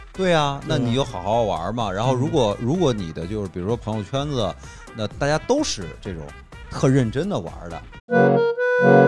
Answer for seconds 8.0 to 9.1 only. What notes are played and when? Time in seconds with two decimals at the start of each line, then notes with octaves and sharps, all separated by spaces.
8.11 C#3 F#3 A#3 B4
8.34 A#4
8.57 B4
8.81 C#3 F#3 A#3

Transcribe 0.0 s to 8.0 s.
对啊，那你就好好玩嘛。然后，如果如果你的就是比如说朋友圈子，那大家都是这种特认真的玩的，